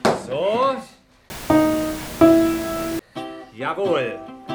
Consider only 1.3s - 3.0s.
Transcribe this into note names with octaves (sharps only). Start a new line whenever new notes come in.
D#4
E4